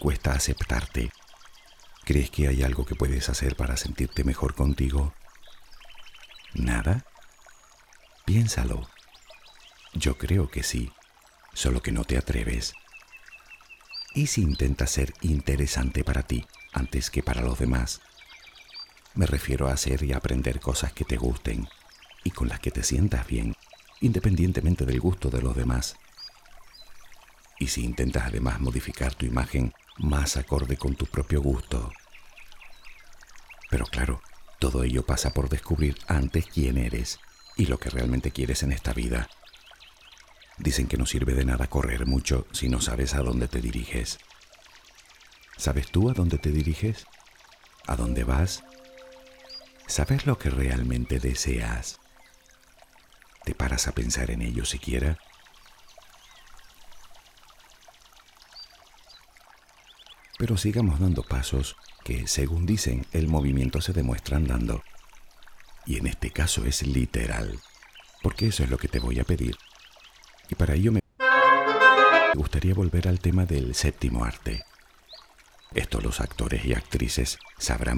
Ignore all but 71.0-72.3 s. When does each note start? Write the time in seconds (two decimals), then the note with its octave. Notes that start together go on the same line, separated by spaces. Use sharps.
71.20 C4 C5
71.30 C#5
71.35 C#3
71.41 C5
71.50 C#3
71.66 G#3 A4
71.80 C4 C5
71.96 C#3 G#4
72.11 E4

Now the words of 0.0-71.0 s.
cuesta aceptarte, ¿crees que hay algo que puedes hacer para sentirte mejor contigo? ¿Nada? Piénsalo. Yo creo que sí, solo que no te atreves. ¿Y si intentas ser interesante para ti antes que para los demás? Me refiero a hacer y aprender cosas que te gusten y con las que te sientas bien, independientemente del gusto de los demás. Y si intentas además modificar tu imagen más acorde con tu propio gusto. Pero claro, todo ello pasa por descubrir antes quién eres y lo que realmente quieres en esta vida. Dicen que no sirve de nada correr mucho si no sabes a dónde te diriges. ¿Sabes tú a dónde te diriges? ¿A dónde vas? ¿Sabes lo que realmente deseas? ¿Te paras a pensar en ello siquiera? Pero sigamos dando pasos que, según dicen, el movimiento se demuestra andando. Y en este caso es literal, porque eso es lo que te voy a pedir. Y para ello me